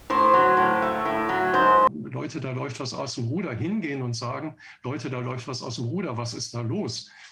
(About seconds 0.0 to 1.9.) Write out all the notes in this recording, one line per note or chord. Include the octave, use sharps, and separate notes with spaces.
A2 C5
F#3
A2
A3
A2
F#3
G#2 C5